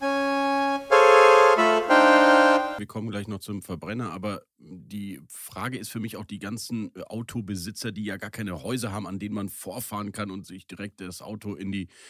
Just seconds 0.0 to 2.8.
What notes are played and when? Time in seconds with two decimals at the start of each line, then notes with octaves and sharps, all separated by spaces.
0.02 C#4 G#5
0.91 G#4 A4 C5 C#5 F5 G#5
1.58 A3 F4 A4 E5 B5
1.89 D4 D#4 C5 F5 G5